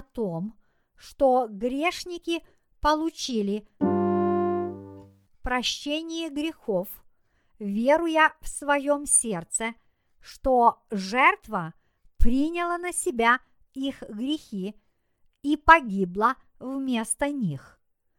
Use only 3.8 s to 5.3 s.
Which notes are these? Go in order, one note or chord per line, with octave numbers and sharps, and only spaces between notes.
G2 G3 D4 F4